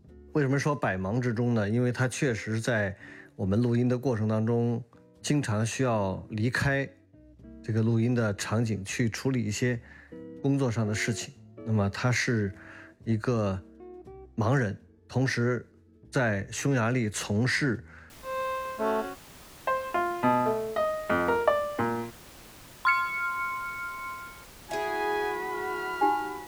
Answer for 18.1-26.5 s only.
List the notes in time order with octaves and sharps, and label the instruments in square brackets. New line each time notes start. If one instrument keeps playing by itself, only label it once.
[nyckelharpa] C5
[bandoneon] A3 [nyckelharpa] C#4 F#4
[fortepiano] C5
F4
B2
A3
D#5
F2
A#4
D5
A#2
[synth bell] C6 F6 C#7
[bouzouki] E4 G#4 [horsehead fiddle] F#4 B5 [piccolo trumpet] G#5
[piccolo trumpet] F6
[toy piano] D#4 G4 G#5